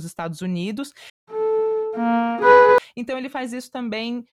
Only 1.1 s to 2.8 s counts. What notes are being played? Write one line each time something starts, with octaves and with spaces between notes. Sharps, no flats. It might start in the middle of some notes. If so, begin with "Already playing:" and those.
A4
A#3
G#4 B4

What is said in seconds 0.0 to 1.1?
os Estados Unidos.